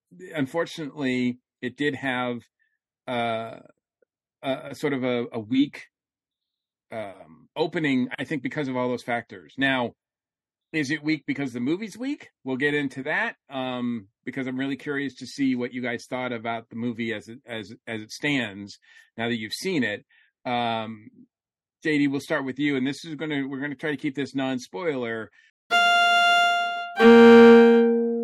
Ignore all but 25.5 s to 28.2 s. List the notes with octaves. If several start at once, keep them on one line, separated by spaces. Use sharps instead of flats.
F5
A#3 G5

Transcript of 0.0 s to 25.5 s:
unfortunately it did have uh, a, sort of a, a weak um, opening. I think because of all those factors. Now, is it weak because the movie's weak? We'll get into that um, because I'm really curious to see what you guys thought about the movie as it as as it stands now that you've seen it. Um, JD, we'll start with you, and this is going to we're going to try to keep this non spoiler.